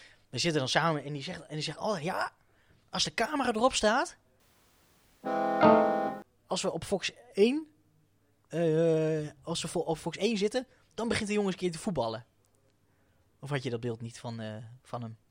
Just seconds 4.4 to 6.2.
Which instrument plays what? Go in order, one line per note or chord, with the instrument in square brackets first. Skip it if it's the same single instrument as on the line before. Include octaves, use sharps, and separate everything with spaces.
[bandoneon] E3 G#3 C4
[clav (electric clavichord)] A3 D#4 F5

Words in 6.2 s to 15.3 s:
als we op Fox 1, eh, als we op Fox 1 zitten, dan begint de jongens een keer te voetballen. Of had je dat beeld niet van, van hem?